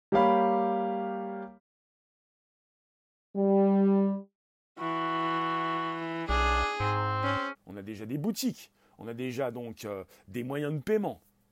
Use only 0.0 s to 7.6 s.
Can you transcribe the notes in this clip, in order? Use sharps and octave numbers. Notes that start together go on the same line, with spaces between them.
G3 A#3 G4 C#5 F5 B5
G3
E3 F#4
B1 D4 G#4
G#2 C4
C#4